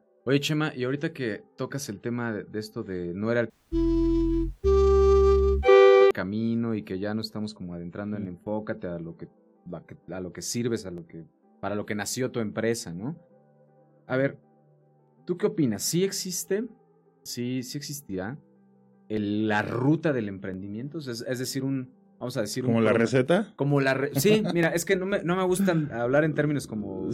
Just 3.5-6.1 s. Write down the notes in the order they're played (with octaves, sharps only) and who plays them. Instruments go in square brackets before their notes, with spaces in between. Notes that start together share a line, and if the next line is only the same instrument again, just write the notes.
[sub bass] F1 [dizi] E4
[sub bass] C#2 [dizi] G4
[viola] G4 [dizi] B4